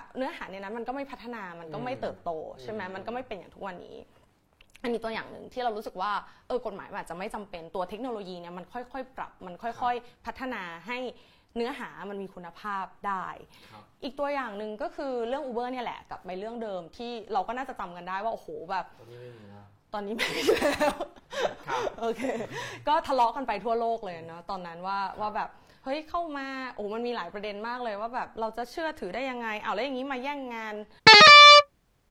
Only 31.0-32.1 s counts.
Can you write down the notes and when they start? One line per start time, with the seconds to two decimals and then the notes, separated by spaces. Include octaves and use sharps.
31.07 A4
31.14 G#4
31.21 D#5
31.27 D5